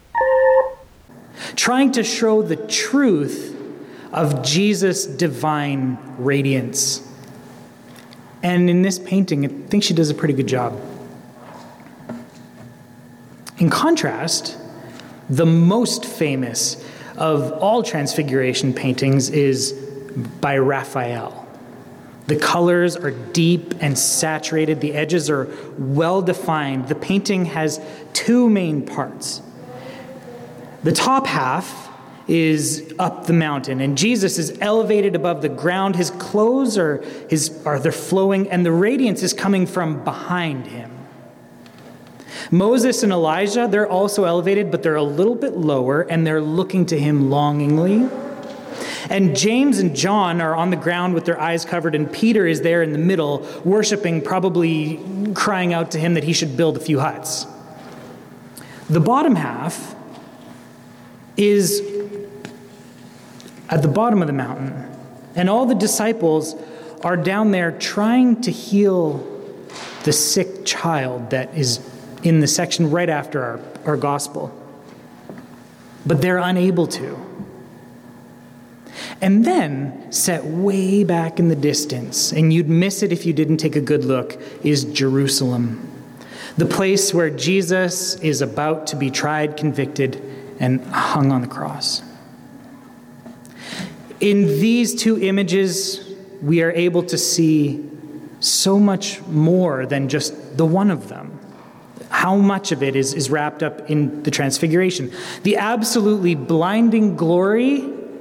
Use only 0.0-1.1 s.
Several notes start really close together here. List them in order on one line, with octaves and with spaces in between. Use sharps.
A#5 A5 C5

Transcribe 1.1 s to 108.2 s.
Trying to show the truth of Jesus' divine radiance. And in this painting, I think she does a pretty good job. In contrast, the most famous of all Transfiguration paintings is by Raphael. The colors are deep and saturated, the edges are well defined. The painting has two main parts. The top half is up the mountain and Jesus is elevated above the ground. His clothes are his are they're flowing and the radiance is coming from behind him. Moses and Elijah, they're also elevated, but they're a little bit lower and they're looking to him longingly. And James and John are on the ground with their eyes covered, and Peter is there in the middle, worshiping, probably crying out to him that he should build a few huts. The bottom half is at the bottom of the mountain. And all the disciples are down there trying to heal the sick child that is in the section right after our, our gospel. but they're unable to. And then, set way back in the distance, and you'd miss it if you didn't take a good look, is Jerusalem, the place where Jesus is about to be tried, convicted, and hung on the cross. In these two images, we are able to see so much more than just the one of them. How much of it is, is wrapped up in the transfiguration? The absolutely blinding glory